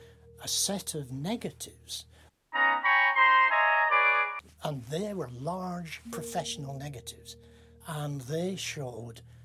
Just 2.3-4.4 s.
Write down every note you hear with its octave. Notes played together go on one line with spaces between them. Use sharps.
B3 C#4 D#4 A#5
C#5 G5 G#5 A#5 B5 C#6
D#4 C5 A#5 C6
C#5 D#5 E5 G#5 A#5
G#4 B4 C#5 D5 D6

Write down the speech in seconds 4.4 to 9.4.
and they were large professional negatives, and they showed